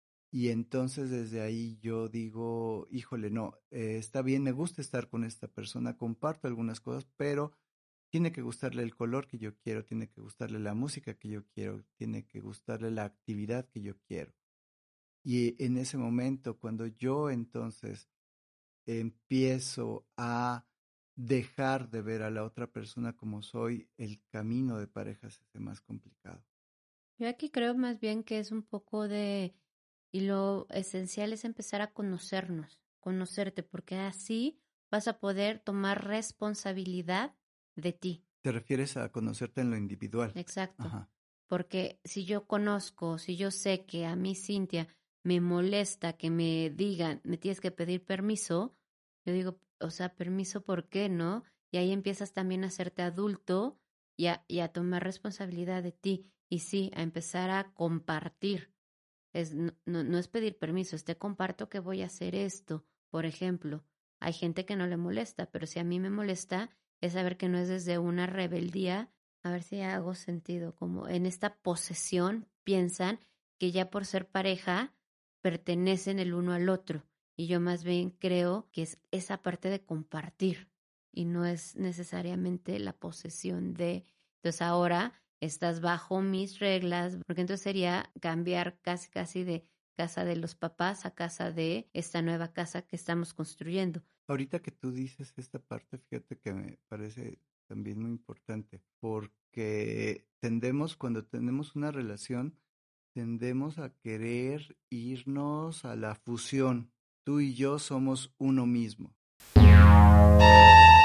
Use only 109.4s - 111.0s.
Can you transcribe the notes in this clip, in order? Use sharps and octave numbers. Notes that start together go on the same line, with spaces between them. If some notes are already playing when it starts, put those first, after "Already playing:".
E2 G#2
A5 A#5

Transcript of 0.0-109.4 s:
Y entonces desde ahí yo digo, híjole, no, eh, está bien, me gusta estar con esta persona, comparto algunas cosas, pero tiene que gustarle el color que yo quiero, tiene que gustarle la música que yo quiero, tiene que gustarle la actividad que yo quiero. Y en ese momento, cuando yo entonces empiezo a dejar de ver a la otra persona como soy, el camino de pareja se hace más complicado. Yo aquí creo más bien que es un poco de, y lo esencial es empezar a conocernos, conocerte, porque así vas a poder tomar responsabilidad de ti. Te refieres a conocerte en lo individual. Exacto. Porque si yo conozco, si yo sé que a mí, Cintia, me molesta que me digan, me tienes que pedir permiso, yo digo, o sea, permiso, ¿por qué no? Y ahí empiezas también a hacerte adulto y a, a tomar responsabilidad de ti. Y sí, a empezar a compartir. Es, no, no, es pedir permiso, es te comparto que voy a hacer esto. Por ejemplo, hay gente que no le molesta, pero si a mí me molesta, es saber que no es desde una rebeldía, a ver si hago sentido, como en esta posesión piensan que ya por ser pareja pertenecen el uno al otro. Y yo más bien creo que es esa parte de compartir y no es necesariamente la posesión de, entonces ahora estás bajo mis reglas, porque entonces sería cambiar casi casi de casa de los papás a casa de esta nueva casa que estamos construyendo. Ahorita que tú dices esta parte, fíjate que me parece también muy importante, porque tendemos, cuando tenemos una relación, tendemos a querer irnos a la fusión. Tú y yo somos uno mismo.